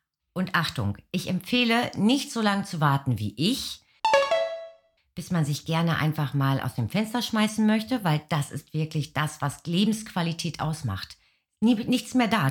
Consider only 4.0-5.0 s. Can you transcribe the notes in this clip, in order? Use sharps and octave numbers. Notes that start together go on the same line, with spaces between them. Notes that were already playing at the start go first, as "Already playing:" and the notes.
A5
C#5
C#6
E5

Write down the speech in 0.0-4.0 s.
und Achtung, ich empfehle, nicht so lange zu warten wie ich,